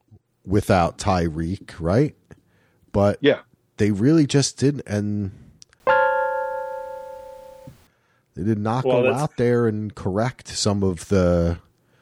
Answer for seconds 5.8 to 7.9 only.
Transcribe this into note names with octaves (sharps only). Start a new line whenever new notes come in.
C5 C#5 A5 F6 G#6